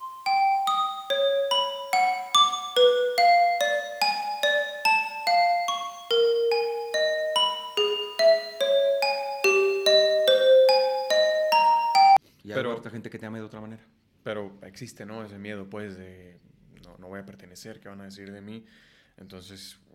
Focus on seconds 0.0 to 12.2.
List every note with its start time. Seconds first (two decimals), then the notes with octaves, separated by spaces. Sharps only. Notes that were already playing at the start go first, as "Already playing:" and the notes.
Already playing: C6
0.26 G5
0.67 D#6
1.10 C#5
1.51 B5
1.93 F#5
2.35 D6
2.77 B4
3.18 F5
3.61 D5
4.02 G#5
4.43 D5
4.85 A5
5.27 F5
5.68 C#6
6.11 A#4
6.52 G#5
6.94 D#5
7.36 B5
7.77 G#4
8.19 E5
8.61 C#5
9.02 G#5
9.44 G4
9.86 D#5
10.28 C5
10.69 G#5
11.10 D#5
11.52 A#5
11.95 G5